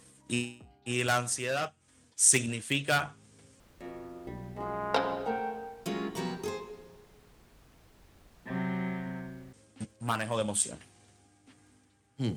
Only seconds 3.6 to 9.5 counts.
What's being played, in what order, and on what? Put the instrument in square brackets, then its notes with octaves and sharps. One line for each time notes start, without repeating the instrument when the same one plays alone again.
[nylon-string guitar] F2 B2
[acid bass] B1 [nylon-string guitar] G3
[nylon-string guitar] F#2 F3 [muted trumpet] G#3
[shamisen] C#3 C5
[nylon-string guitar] A3 A#4 F#5 [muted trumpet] G5
[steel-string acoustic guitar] F#3 G#3 A#3 C#4 F4
B2 F3 F#3 G4 A#4 B4
G#4 A4 C5
[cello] C3 F#3